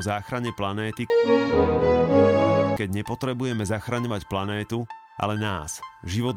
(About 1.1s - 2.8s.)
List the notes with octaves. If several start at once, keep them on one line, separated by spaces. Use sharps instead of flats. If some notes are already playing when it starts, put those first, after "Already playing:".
Already playing: A#4
A#2 A#3 C#4
E2 D#3 G#3 B3
E2 B2 G#3 B3 B4
G2 D#3 G#3 C#4 C#5
G#2 E3 G#3 C#4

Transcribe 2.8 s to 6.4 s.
keď nepotrebujeme zachraňovať planétu, ale nás, život